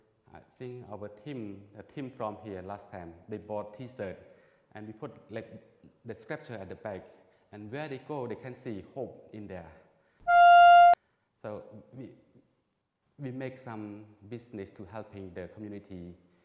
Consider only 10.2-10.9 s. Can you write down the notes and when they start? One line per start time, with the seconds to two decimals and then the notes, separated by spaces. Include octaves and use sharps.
10.28 F5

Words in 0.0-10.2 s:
I think our team, the team from here last time, they bought t-shirt, and we put like the scripture at the back, and where they go, they can see hope in there.